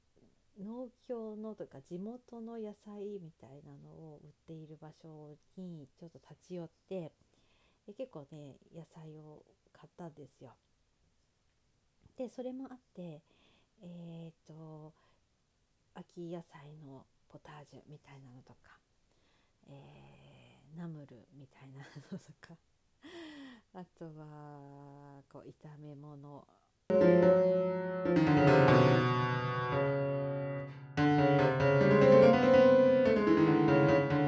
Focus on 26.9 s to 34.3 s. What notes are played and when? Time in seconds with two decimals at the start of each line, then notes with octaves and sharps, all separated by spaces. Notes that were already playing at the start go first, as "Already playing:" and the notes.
Already playing: F#3 G#3
27.01 F3
27.22 F#3
28.05 F3
28.16 D#3
28.27 D3
28.37 C#3
28.47 C3
28.68 B2
29.72 C#3
30.97 D3
31.18 C#3
31.39 C3
31.60 C#3
31.81 G3
31.91 G#3
32.01 C4
32.12 A3
32.22 A#3
32.33 B3
32.43 C4
32.54 B3
33.05 A3
33.16 G#3
33.27 E3
33.37 D#3
33.47 D3
33.68 C#3
33.88 C#3
34.10 D3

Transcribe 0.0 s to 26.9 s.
農協のとか地元の野菜みたいなのを売っている場所にちょっと立ち寄ってで結構ね野菜を買ったんですよ。でそれもあってえっ、と秋野菜のポタージュみたいなのとか、えー、ナムルみたいなのとかあとはこう炒め物